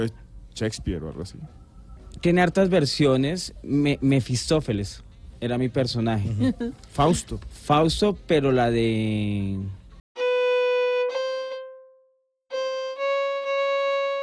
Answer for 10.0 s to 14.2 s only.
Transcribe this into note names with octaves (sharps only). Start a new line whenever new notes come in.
B4
C5
C5
C#5
C#5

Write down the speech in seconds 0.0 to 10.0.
de Shakespeare o algo así. Tiene hartas versiones. Me, Mefistófeles era mi personaje. Fausto. Fausto, pero la de